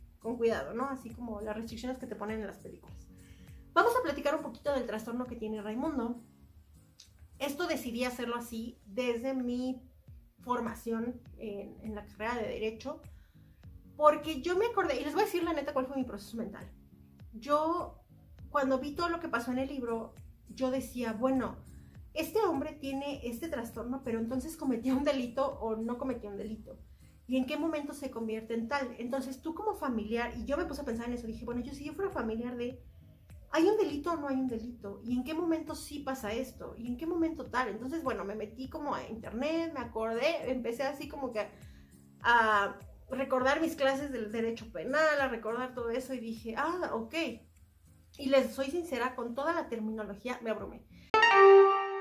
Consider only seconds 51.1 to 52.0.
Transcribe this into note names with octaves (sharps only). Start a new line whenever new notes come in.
A4
A#5
G4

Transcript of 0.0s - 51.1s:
con cuidado, ¿no? Así como las restricciones que te ponen en las películas. Vamos a platicar un poquito del trastorno que tiene Raimundo. Esto decidí hacerlo así desde mi formación en, en la carrera de Derecho, porque yo me acordé, y les voy a decir la neta cuál fue mi proceso mental. Yo, cuando vi todo lo que pasó en el libro, yo decía, bueno, este hombre tiene este trastorno, pero entonces cometió un delito o no cometió un delito. ¿Y en qué momento se convierte en tal? Entonces tú como familiar, y yo me puse a pensar en eso, dije, bueno, yo si yo fuera familiar de, ¿hay un delito o no hay un delito? ¿Y en qué momento sí pasa esto? ¿Y en qué momento tal? Entonces, bueno, me metí como a internet, me acordé, empecé así como que a recordar mis clases del derecho penal, a recordar todo eso y dije, ah, ok. Y les soy sincera, con toda la terminología me abrumé.